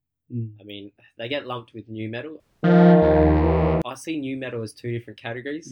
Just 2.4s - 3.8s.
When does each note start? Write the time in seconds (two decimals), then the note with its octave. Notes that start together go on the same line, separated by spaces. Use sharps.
2.64 D#3 F3
3.02 D#2
3.42 E3